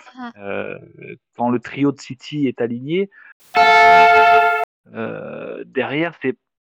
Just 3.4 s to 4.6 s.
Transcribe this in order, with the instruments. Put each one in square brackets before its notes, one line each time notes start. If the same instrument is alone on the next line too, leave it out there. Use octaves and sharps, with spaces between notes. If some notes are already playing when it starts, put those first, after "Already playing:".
[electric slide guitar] A4 [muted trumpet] F5